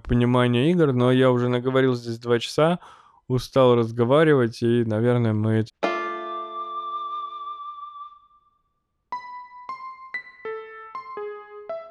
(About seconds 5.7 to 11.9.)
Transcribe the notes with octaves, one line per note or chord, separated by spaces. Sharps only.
A3 F4 D6
B5
C6
B6
A4
C6
G#4
E5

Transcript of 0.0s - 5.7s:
понимание игр, но я уже наговорил здесь два часа, устал разговаривать, и, наверное, мы это